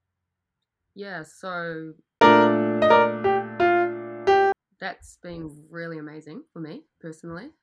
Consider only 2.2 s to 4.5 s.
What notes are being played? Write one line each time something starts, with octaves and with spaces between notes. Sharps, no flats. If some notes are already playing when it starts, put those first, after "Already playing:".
A#2 A3 D4 A#4 D5
D#5
A#4 D5
G4
F4
G4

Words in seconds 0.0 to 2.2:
Yeah, so